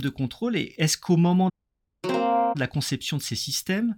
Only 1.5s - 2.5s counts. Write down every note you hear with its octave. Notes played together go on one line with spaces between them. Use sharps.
F#3
C4
A#3